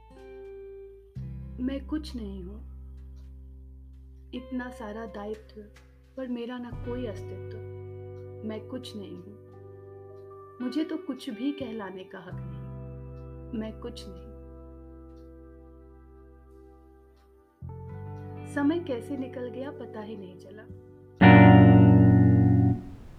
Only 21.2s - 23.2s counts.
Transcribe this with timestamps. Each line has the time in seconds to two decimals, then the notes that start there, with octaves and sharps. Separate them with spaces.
21.21 F#2 A#2 D4 F#4 A#4